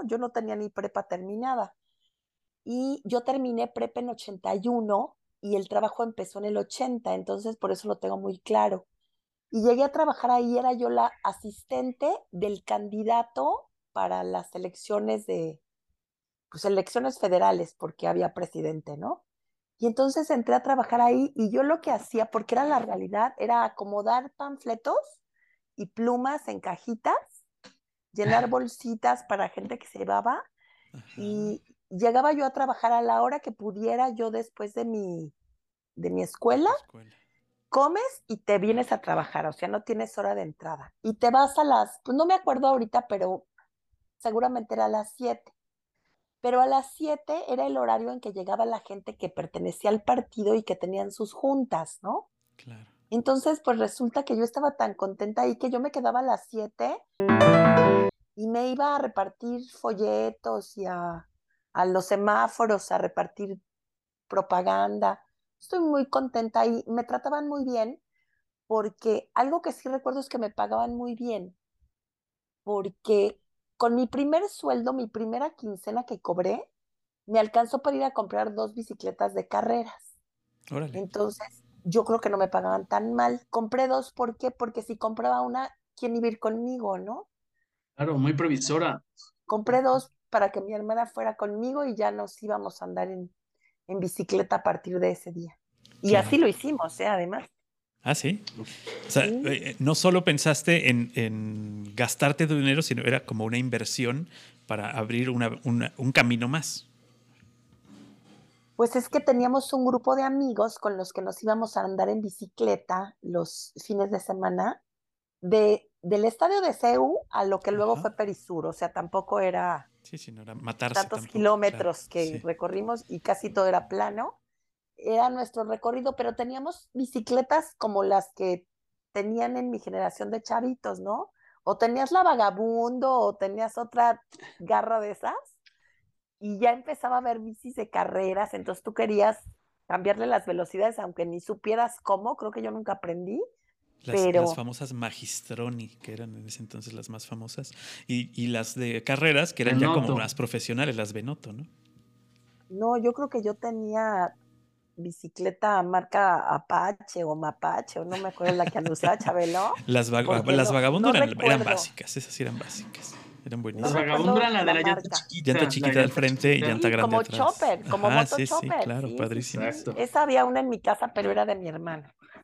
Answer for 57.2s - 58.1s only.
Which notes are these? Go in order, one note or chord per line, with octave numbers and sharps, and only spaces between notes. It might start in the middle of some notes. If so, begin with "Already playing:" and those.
Already playing: G3
A2
D5
E3
E5
A2
B4
G3